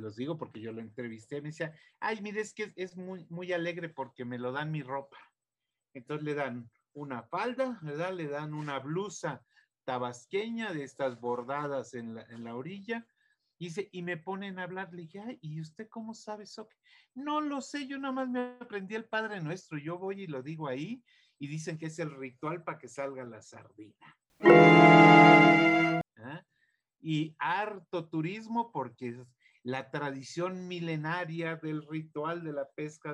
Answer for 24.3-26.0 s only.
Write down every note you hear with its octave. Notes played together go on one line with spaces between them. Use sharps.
D3 E3 G#3 E4 F4 G4 B4 F5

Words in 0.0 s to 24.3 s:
los digo porque yo lo entrevisté, me decía, ay, mire, es que es, muy, muy alegre porque me lo dan mi ropa. Entonces le dan una falda, ¿verdad? Le dan una blusa tabasqueña de estas bordadas en la, orilla. Y, y me ponen a hablar, le dije, ¿y usted cómo sabe eso? No lo sé, yo nada más me aprendí el Padre Nuestro, yo voy y lo digo ahí, y dicen que es el ritual para que salga la sardina.